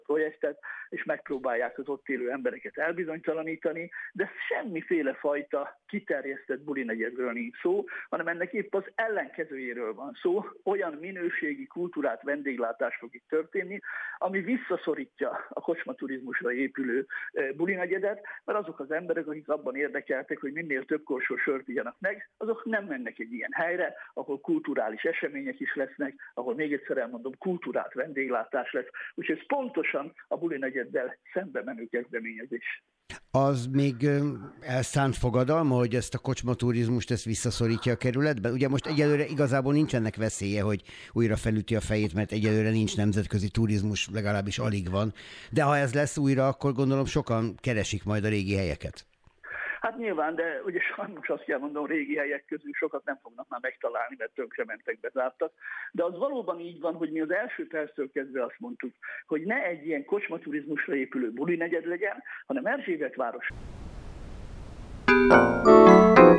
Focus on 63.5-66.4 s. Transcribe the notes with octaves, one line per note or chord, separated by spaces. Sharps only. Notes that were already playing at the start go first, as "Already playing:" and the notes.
B3 G4 G#4
F2 A#2 F#5 F6
A3 D4 E4 F#4 D6
F#3 B5 B6
B2 F3 B3 C4 D#4 F#4 G#4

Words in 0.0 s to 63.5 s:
projektet, és megpróbálják az ott élő embereket elbizonytalanítani, de semmiféle fajta kiterjesztett bulinegyedről nincs szó, hanem ennek épp az ellenkezőjéről van szó, olyan minőségi kultúrát, vendéglátás fog itt történni, ami visszaszorítja a kocsmaturizmusra épülő e, bulinegyedet, mert azok az emberek, akik abban érdekeltek, hogy minél több korsó sört meg, azok nem mennek egy ilyen helyre, ahol kulturális események események is lesznek, ahol még egyszer elmondom, kultúrát, vendéglátás lesz. Úgyhogy ez pontosan a buli negyeddel szembe menő kezdeményezés. Az még elszánt fogadalma, hogy ezt a kocsmaturizmust ezt visszaszorítja a kerületben? Ugye most egyelőre igazából nincsenek veszélye, hogy újra felüti a fejét, mert egyelőre nincs nemzetközi turizmus, legalábbis alig van. De ha ez lesz újra, akkor gondolom sokan keresik majd a régi helyeket. Hát nyilván, de ugye sajnos azt kell mondom, régi helyek közül sokat nem fognak már megtalálni, mert tönkre mentek, bezártak. De az valóban így van, hogy mi az első perctől kezdve azt mondtuk, hogy ne egy ilyen kocsmaturizmusra épülő buli negyed legyen, hanem Erzsébet város